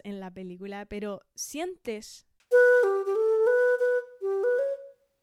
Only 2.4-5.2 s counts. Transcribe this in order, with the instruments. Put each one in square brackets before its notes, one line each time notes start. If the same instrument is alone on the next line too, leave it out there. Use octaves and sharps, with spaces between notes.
[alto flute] B4
G4
G4
A4
B4
B4
G4
B4
C#5